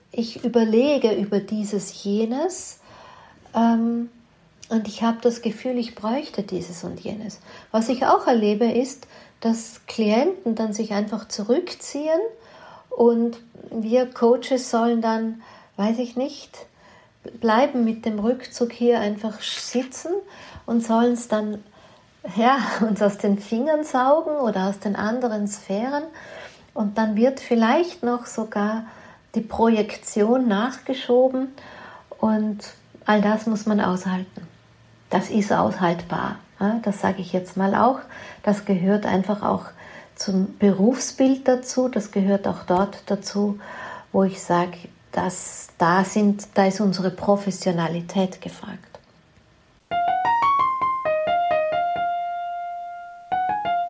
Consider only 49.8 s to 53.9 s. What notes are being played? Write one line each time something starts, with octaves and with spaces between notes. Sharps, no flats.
F5
F#5
A#5
C#6
C6
C6
D#5
F5
D#5
F5
F5
F#5
G#5
F5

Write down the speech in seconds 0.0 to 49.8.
ich überlege über dieses, jenes, ähm, und ich habe das Gefühl, ich bräuchte dieses und jenes. Was ich auch erlebe, ist, dass Klienten dann sich einfach zurückziehen und wir Coaches sollen dann, weiß ich nicht, bleiben mit dem Rückzug hier einfach sitzen und sollen es dann ja, uns aus den Fingern saugen oder aus den anderen Sphären. Und dann wird vielleicht noch sogar die Projektion nachgeschoben und all das muss man aushalten das ist aushaltbar. Das sage ich jetzt mal auch. Das gehört einfach auch zum Berufsbild dazu. Das gehört auch dort dazu, wo ich sage, dass da sind, da ist unsere Professionalität gefragt.